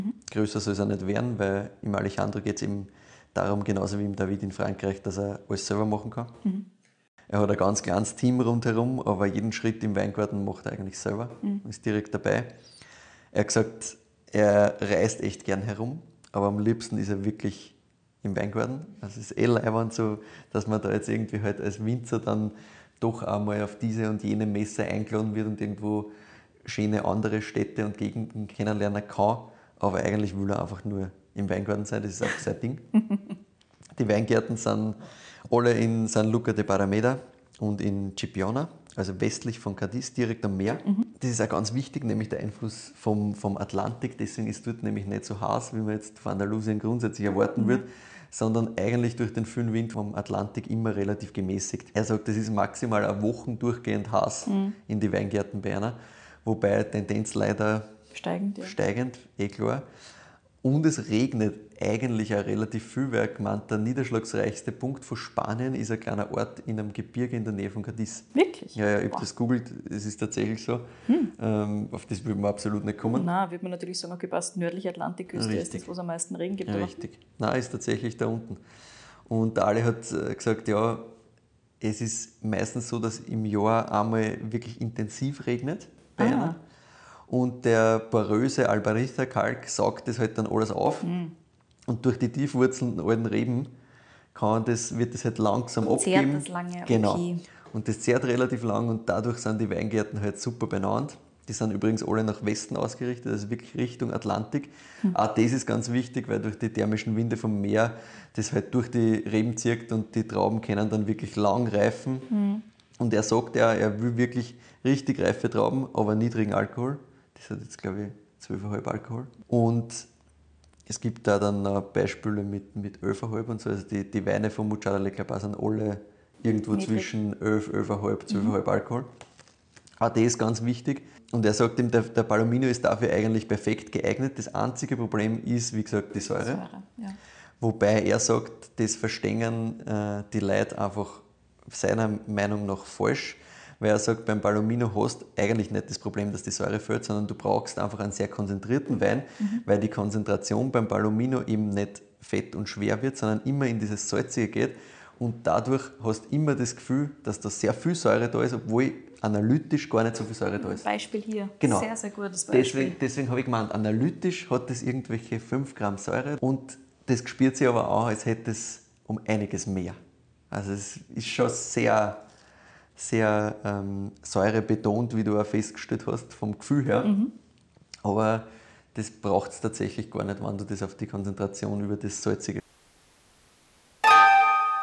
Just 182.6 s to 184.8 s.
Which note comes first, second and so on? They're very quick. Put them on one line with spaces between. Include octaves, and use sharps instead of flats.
A5 D#6 G5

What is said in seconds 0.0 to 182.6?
Größer soll es auch nicht werden, weil im Alejandro geht es eben darum, genauso wie im David in Frankreich, dass er alles selber machen kann. Er hat ein ganz kleines Team rundherum, aber jeden Schritt im Weingarten macht er eigentlich selber, ist direkt dabei. Er hat gesagt, er reist echt gern herum, aber am liebsten ist er wirklich im Weingarten. Also es ist eh leibend so, dass man da jetzt irgendwie halt als Winzer dann doch einmal auf diese und jene Messe eingeladen wird und irgendwo schöne andere Städte und Gegenden kennenlernen kann. Aber eigentlich will er einfach nur im Weingarten sein, das ist auch sein Ding. Die Weingärten sind alle in San Luca de Parameda und in Cipiona, also westlich von Cadiz, direkt am Meer. Das ist auch ganz wichtig, nämlich der Einfluss vom, vom Atlantik. Deswegen ist dort nämlich nicht so heiß, wie man jetzt von Andalusien grundsätzlich erwarten wird, sondern eigentlich durch den vielen Wind vom Atlantik immer relativ gemäßigt. Er sagt, es ist maximal eine Woche durchgehend heiß in die Weingärten Berner, wobei Tendenz leider Steigend, ja. steigend, eh klar. Und es regnet eigentlich auch relativ viel, er gemeint, der niederschlagsreichste Punkt von Spanien ist ein kleiner Ort in einem Gebirge in der Nähe von Cadiz. Wirklich? Ja, ja, ich habe das googelt, es ist tatsächlich so. Hm. Ähm, auf das würde man absolut nicht kommen. Na, würde man natürlich sagen, okay, passt nördliche Atlantikküste ist das, wo es am meisten Regen gibt. Ja, richtig. Nein, ist tatsächlich da unten. Und der Ali hat äh, gesagt, ja, es ist meistens so, dass im Jahr einmal wirklich intensiv regnet bei ah. einer. Und der poröse Albaricha-Kalk saugt das halt dann alles auf. Mhm. Und durch die tiefwurzelnden alten Reben kann das, wird das halt langsam und abgeben. das lange, genau. Okay. Und das zehrt relativ lang und dadurch sind die Weingärten halt super benannt. Die sind übrigens alle nach Westen ausgerichtet, also wirklich Richtung Atlantik. Mhm. Auch das ist ganz wichtig, weil durch die thermischen Winde vom Meer das halt durch die Reben zirkt und die Trauben können dann wirklich lang reifen. Mhm. Und er sagt ja, er will wirklich richtig reife Trauben, aber niedrigen Alkohol. Das hat jetzt, glaube ich, 12,5 Alkohol. Und es gibt da dann Beispiele mit, mit 11,5 und so. Also die, die Weine von Muchada Le Clapar sind alle irgendwo Niedrig. zwischen 11, 11,5, 12,5 mhm. Alkohol. Das ist ganz wichtig. Und er sagt ihm, der, der Palomino ist dafür eigentlich perfekt geeignet. Das einzige Problem ist, wie gesagt, die Säure. Säure ja. Wobei er sagt, das verstehen äh, die Leute einfach seiner Meinung nach falsch weil er sagt, beim Palomino hast eigentlich nicht das Problem, dass die Säure fehlt, sondern du brauchst einfach einen sehr konzentrierten Wein, mhm. weil die Konzentration beim Palomino eben nicht fett und schwer wird, sondern immer in dieses Salzige geht und dadurch hast du immer das Gefühl, dass da sehr viel Säure da ist, obwohl analytisch gar nicht so viel Säure da ist. Beispiel hier. Genau. Sehr, sehr gutes Beispiel. Deswegen, deswegen habe ich gemeint, analytisch hat das irgendwelche 5 Gramm Säure und das spürt sich aber auch, als hätte es um einiges mehr. Also es ist schon sehr sehr ähm, säurebetont, wie du auch festgestellt hast, vom Gefühl her. Mhm. Aber das braucht es tatsächlich gar nicht, wenn du das auf die Konzentration über das Salzige